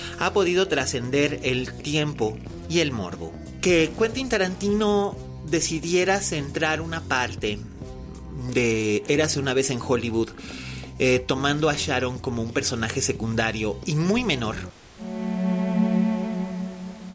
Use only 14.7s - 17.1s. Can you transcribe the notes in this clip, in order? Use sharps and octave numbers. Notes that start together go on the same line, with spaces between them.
F#3 A3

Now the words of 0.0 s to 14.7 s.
ha podido trascender el tiempo y el morbo. Que Quentin Tarantino decidiera centrar una parte de Érase una vez en Hollywood, eh, tomando a Sharon como un personaje secundario y muy menor,